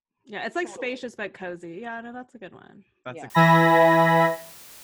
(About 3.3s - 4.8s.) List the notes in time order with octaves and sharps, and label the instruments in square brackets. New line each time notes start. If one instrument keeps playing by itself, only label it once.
[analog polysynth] E3 E5 G#5 B5 A#6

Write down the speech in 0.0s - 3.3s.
Yeah, it's like Totally. spacious but cozy. Yeah, no, that's a good one. That's Yeah.